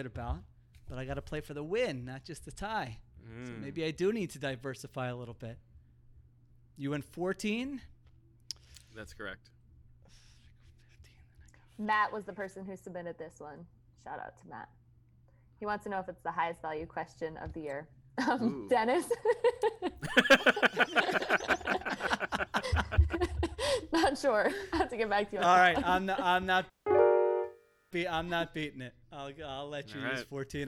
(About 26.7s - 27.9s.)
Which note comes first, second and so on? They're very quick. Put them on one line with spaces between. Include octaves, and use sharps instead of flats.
G#4 F#4 D5 A#4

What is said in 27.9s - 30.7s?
Be, I'm not beating it. I'll. I'll let you All use right. 14